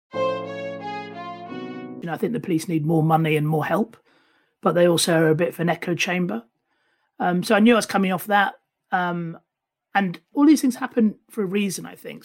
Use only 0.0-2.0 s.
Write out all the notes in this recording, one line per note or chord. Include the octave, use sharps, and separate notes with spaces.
A2 F3 A3 C#4 C5
C#5
G#4
F4
C3 D#3 F#3 B3 F#4